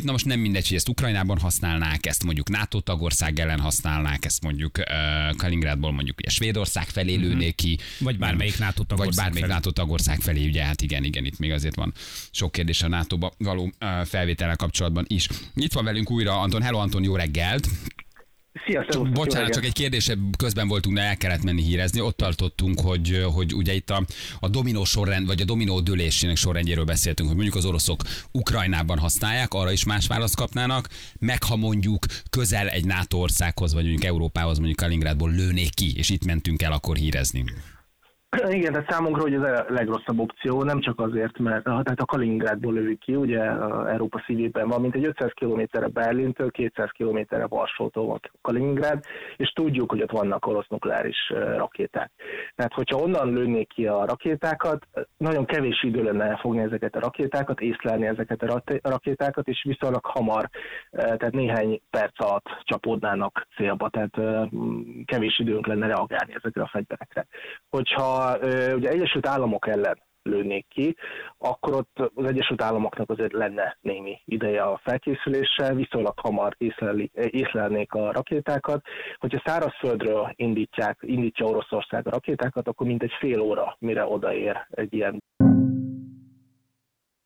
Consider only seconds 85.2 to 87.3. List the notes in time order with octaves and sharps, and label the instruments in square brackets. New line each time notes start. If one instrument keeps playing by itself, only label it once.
[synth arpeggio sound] A2 C3 F#3 C4